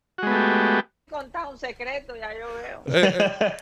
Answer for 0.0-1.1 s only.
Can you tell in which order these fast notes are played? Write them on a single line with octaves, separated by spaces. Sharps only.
F#4 G#3 B3 A3 G4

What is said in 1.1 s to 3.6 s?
contar un secreto, ya yo veo. eh,